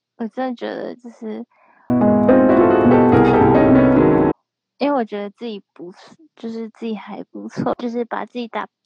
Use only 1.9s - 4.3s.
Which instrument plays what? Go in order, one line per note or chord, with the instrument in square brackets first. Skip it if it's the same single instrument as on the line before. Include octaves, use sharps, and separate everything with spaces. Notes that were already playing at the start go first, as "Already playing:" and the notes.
Already playing: [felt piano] B2 [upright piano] E4 F#4
[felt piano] G#3
[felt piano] C4 [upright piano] D#4 F4
[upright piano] E4 F#4
[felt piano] F4 [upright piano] A4
[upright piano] F#4 G#4
[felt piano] B2
[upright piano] G4 A4
[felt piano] C2 [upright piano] G#4 A#4
[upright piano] G#4
G4 A4
[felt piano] C2
[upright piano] C#4 D#4
[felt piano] C3
[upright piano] B3 C#4
[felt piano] D#3 [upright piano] F#3 G#3